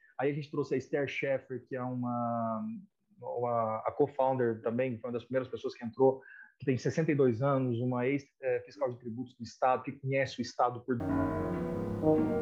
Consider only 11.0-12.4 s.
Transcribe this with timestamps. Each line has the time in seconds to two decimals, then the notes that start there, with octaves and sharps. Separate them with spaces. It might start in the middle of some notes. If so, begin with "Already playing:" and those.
Already playing: F#2 D#3
11.09 F#1
11.24 F#1
11.40 F3
11.56 B3
11.71 G#2
11.87 G#2
12.02 D#3 F#3
12.18 A#3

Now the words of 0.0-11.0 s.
Aí a gente trouxe a Esther Sheffer, que é uma uma, a co-founder também, foi uma das primeiras pessoas que entrou, que tem 62 anos, uma ex-fiscal de tributos do Estado, que conhece o Estado por